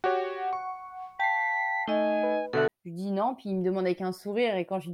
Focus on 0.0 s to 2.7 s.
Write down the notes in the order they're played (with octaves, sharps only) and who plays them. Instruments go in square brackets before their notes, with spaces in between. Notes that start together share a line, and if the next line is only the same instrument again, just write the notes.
[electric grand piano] F#4 G4 C#5 [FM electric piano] F#5
[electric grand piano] C#6
[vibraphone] F5 A5 [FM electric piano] G5 C7 [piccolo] B6
[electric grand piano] A3 [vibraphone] D#4 D#5 [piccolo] G#5
[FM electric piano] B4
[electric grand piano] B2 D3 E5 [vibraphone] A4 [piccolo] F#5